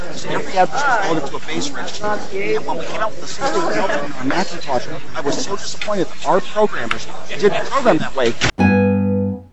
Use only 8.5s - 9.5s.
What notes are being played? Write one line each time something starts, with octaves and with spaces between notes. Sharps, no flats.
G2 B3 G#5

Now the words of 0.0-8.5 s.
So every address was loaded to a base register. And when we came out with the 61 on Macintosh, I was so disappointed that our programmers didn't program that way.